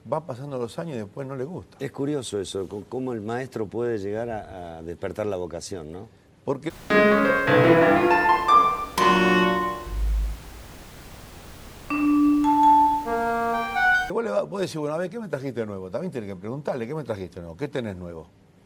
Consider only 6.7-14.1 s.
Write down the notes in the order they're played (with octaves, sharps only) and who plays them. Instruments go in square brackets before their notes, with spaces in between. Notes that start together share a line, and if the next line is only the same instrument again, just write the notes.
[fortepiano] G#3
C#4
C5
B1
E3
G2
F4
A5
C6
D6
[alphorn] A#2 [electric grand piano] F#3 D4 [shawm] F#4 [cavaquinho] C6
[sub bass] G#1
[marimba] D4
A5
A5
[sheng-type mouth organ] A#3
G5
F#5
G6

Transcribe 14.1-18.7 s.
vos le vas, vos decís, bueno, a ver, ¿qué me trajiste de nuevo? También tenés que preguntarle, ¿qué me trajiste de nuevo? ¿Qué tenés nuevo?